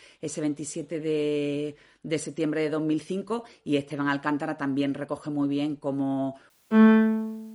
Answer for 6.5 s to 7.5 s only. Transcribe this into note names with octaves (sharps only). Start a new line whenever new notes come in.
A3